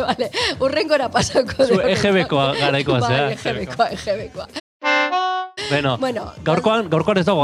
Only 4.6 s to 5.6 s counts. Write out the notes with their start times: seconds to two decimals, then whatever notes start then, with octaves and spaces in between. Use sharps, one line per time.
4.84 C4 D4
5.11 F#4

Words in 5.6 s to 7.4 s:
Bueno, Bueno, gaurkoan, gaurkoan ez dago